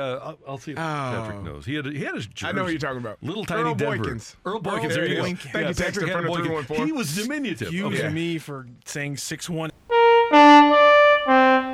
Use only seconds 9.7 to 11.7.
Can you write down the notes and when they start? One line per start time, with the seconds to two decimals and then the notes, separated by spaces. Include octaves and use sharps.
9.91 A#4
10.32 D4
10.72 D5
11.28 C4